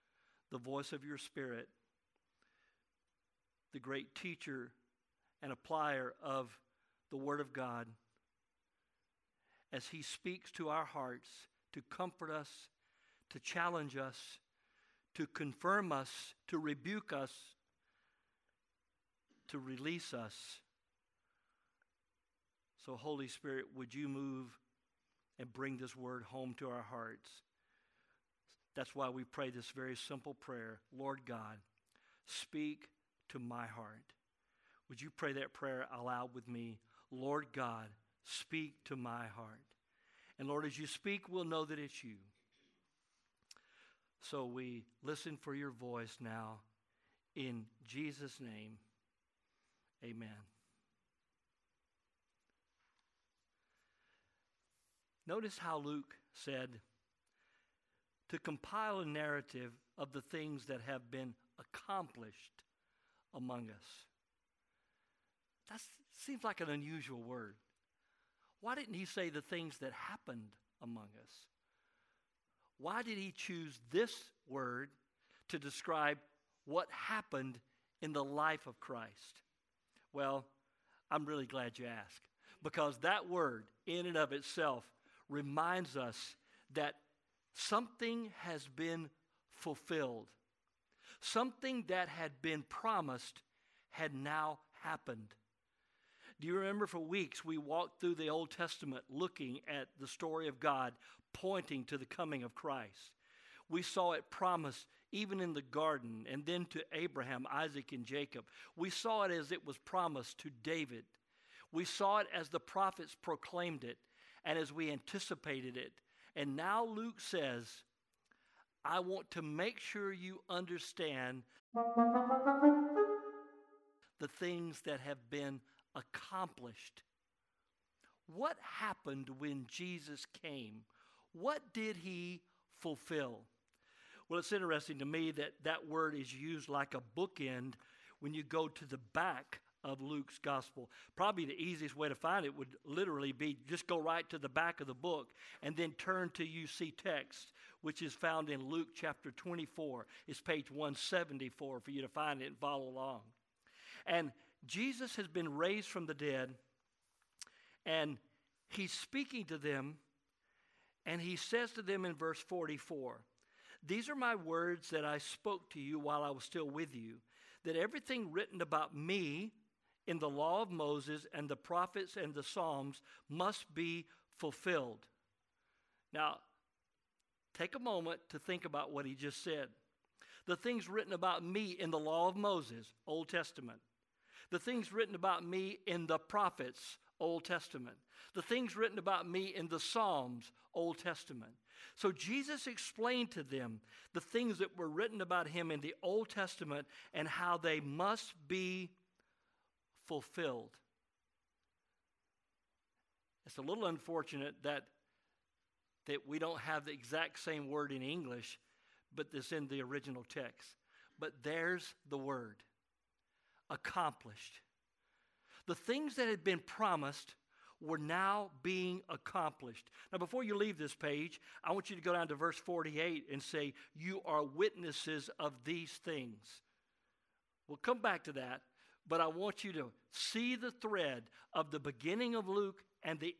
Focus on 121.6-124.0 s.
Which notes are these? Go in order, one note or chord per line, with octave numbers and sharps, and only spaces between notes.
A#3
A#3
B3
C4
C#4
D4
G#4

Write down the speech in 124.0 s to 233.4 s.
the things that have been accomplished what happened when Jesus came? What did he fulfill? Well, it's interesting to me that that word is used like a bookend when you go to the back of Luke's gospel. Probably the easiest way to find it would literally be just go right to the back of the book and then turn to UC text, which is found in Luke chapter 24. It's page 174 for you to find it and follow along. And Jesus has been raised from the dead and he's speaking to them, and he says to them in verse 44 These are my words that I spoke to you while I was still with you, that everything written about me in the law of Moses and the prophets and the Psalms must be fulfilled. Now, take a moment to think about what he just said. The things written about me in the law of Moses, Old Testament. The things written about me in the prophets, Old Testament. The things written about me in the Psalms, Old Testament. So Jesus explained to them the things that were written about him in the Old Testament and how they must be fulfilled. It's a little unfortunate that, that we don't have the exact same word in English, but this in the original text. But there's the word accomplished. The things that had been promised were now being accomplished. Now, before you leave this page, I want you to go down to verse 48 and say, You are witnesses of these things. We'll come back to that. but I want you to see the thread of the beginning of Luke and the